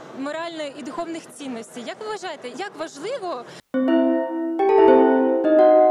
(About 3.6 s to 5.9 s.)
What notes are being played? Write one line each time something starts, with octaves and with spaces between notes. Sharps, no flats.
C4 C5
E4 E5
G4 G5
A4 A5
E4 E5
C4 C5
D#4 D#5
F#4 F#5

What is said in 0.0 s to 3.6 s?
моральної і духовних цінностей. Як ви вважаєте, як важливо